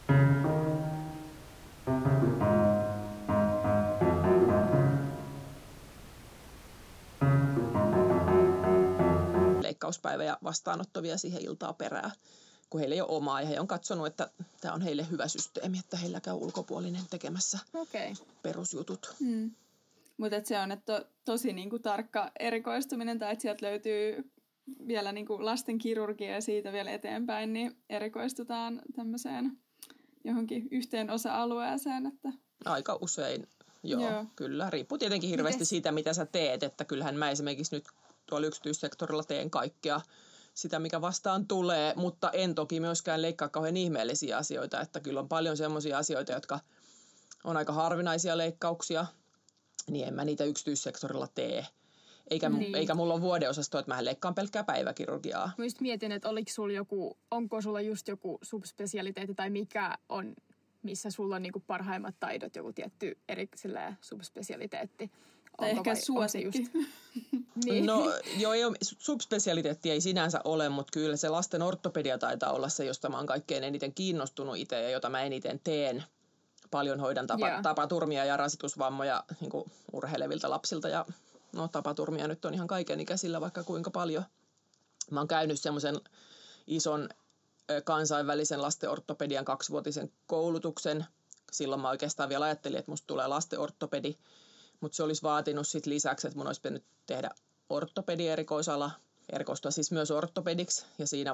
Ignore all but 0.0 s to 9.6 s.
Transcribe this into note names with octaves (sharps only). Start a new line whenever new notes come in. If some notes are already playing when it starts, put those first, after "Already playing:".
C#3
D#3
C3
C#3
A#2
G#2
G#2
G#2
F2
F#2
A#2
G#2
C#3
C#3
A#2
G#2
F#2
F2
F#2
F#2
F2
F#2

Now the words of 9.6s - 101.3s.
leikkauspäivä ja vastaanottavia siihen iltaa perään kun heillä ei ole omaa ja he on katsonut, että tämä on heille hyvä systeemi, että heillä käy ulkopuolinen tekemässä okay. perusjutut. Hmm. Mutta se on että to, tosi niinku tarkka erikoistuminen tai että sieltä löytyy vielä niinku lasten kirurgia ja siitä vielä eteenpäin, niin erikoistutaan tämmöiseen johonkin yhteen osa-alueeseen. Että... Aika usein, joo, joo. kyllä. Riippuu tietenkin hirveästi Mites? siitä, mitä sä teet. Että kyllähän mä esimerkiksi nyt tuolla yksityissektorilla teen kaikkea sitä, mikä vastaan tulee, mutta en toki myöskään leikkaa kauhean ihmeellisiä asioita, että kyllä on paljon sellaisia asioita, jotka on aika harvinaisia leikkauksia, niin en mä niitä yksityissektorilla tee. Eikä, niin. eikä mulla ole vuodeosasto, että mä leikkaan pelkkää päiväkirurgiaa. Mä just mietin, että oliko sulla joku, onko sulla just joku subspesialiteetti tai mikä on, missä sulla on niinku parhaimmat taidot, joku tietty eri subspesialiteetti. Tai ehkä suosikki. Just... niin. No joo, ei ole, subspesialiteetti ei sinänsä ole, mutta kyllä se lasten ortopedia taitaa olla se, josta mä oon kaikkein eniten kiinnostunut itse ja jota mä eniten teen. Paljon hoidan tapa, yeah. tapaturmia ja rasitusvammoja niin urheilevilta lapsilta ja no tapaturmia nyt on ihan kaiken ikäisillä vaikka kuinka paljon. Mä oon käynyt semmoisen ison kansainvälisen lastenortopedian kaksivuotisen koulutuksen. Silloin mä oikeastaan vielä ajattelin, että musta tulee lastenortopedi mutta se olisi vaatinut sit lisäksi, että mun olisi pitänyt tehdä ortopedi-erikoisala, erikoistua siis myös ortopediksi. Ja siinä